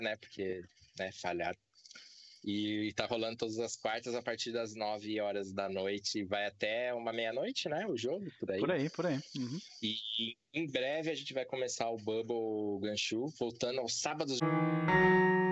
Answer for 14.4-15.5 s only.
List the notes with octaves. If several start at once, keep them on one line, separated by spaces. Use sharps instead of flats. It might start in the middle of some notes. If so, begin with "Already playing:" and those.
Already playing: D#3 E3
F#3